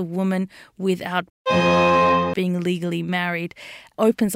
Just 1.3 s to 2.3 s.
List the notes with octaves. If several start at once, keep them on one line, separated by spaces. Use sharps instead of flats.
F2 C5 D#5 G#5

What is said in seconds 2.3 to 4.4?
being legally married opens